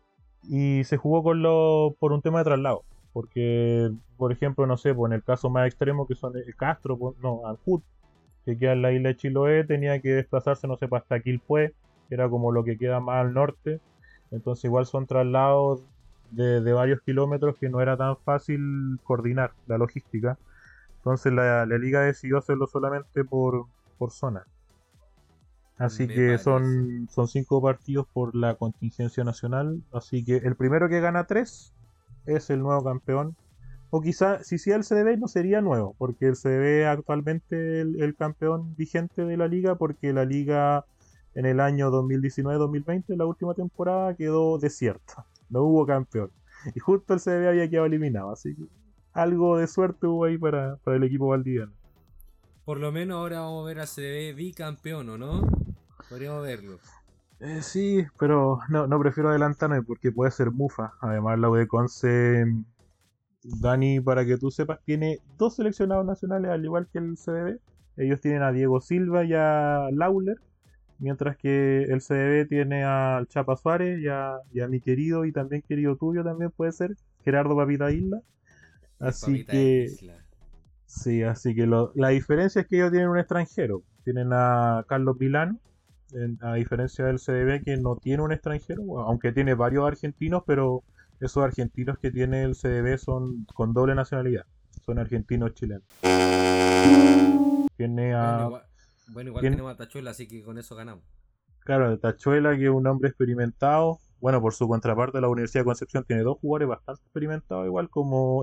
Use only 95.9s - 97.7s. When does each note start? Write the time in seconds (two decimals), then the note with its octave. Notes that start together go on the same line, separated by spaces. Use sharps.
96.04 F#2
96.85 C#4 D4